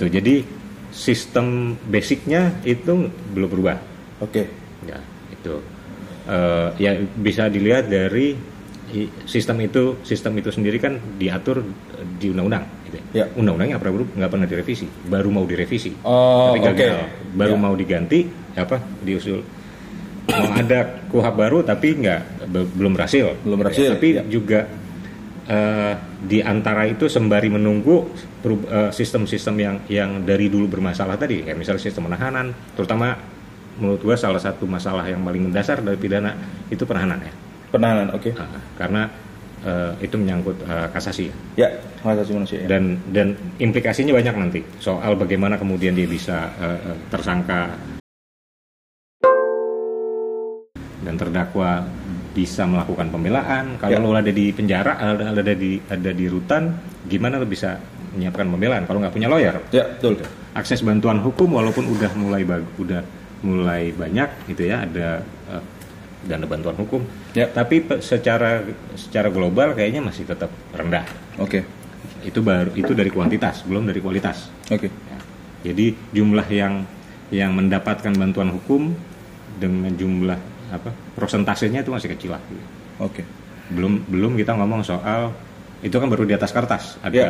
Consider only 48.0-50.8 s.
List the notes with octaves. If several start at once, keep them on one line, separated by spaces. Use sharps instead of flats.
A#3 F#4 A4 C5